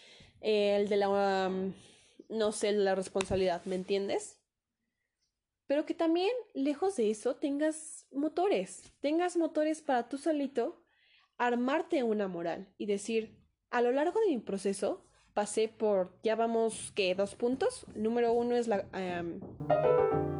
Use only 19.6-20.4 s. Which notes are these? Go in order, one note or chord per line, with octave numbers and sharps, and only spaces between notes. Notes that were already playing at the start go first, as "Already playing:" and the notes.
Already playing: D#2 D3
D#5 F5
A4 B4
G4 A4
F2 D3 G4